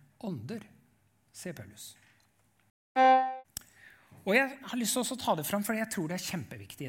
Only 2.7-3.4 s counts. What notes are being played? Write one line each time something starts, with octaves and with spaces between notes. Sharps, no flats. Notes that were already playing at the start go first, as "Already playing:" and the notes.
C4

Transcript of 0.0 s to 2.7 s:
ånder, sier Paulus.